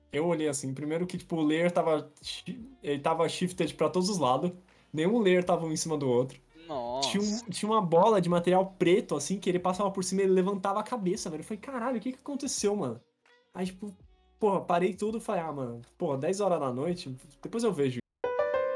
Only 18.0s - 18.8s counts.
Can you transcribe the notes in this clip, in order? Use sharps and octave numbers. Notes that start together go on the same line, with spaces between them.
B4
D5
C5